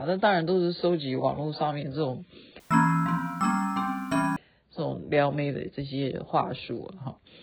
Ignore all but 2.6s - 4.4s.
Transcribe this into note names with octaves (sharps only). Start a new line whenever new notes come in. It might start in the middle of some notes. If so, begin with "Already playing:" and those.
E3 A#3 C#4 E6
F3 C4
G3 A#3 C#4 E6
G3 C4
E3 G3 C#4 F6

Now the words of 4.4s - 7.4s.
这种撩妹的这些话术哈。